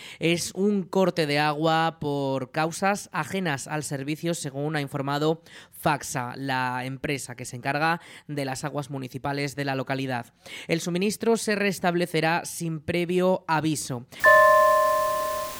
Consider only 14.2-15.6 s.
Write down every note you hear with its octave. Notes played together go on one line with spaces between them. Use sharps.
D5 D#5 C6 A6